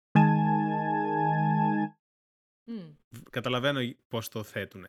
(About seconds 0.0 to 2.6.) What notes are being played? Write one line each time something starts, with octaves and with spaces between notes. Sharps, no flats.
D#3 G#3 G#5 A5 G#6